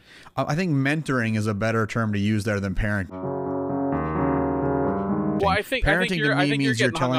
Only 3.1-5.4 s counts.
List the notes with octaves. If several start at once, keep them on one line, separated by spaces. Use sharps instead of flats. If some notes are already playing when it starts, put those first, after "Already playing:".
Already playing: F#2
C#3 F#3
F#2
C#3 F#3
D#2
C#3 F#3
D#2
C#3 F#3
G2
D#3 G#3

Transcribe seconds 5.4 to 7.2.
well. I think parenting I think you're, to me I think you're means you're telling on